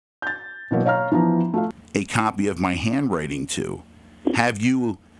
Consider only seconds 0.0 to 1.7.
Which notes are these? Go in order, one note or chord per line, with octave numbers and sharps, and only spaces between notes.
G6 A6
B2 E3 F#3 A#3
C#5 F5 A#5 F6
E3 F3 B3 A#5
A3 F4 F5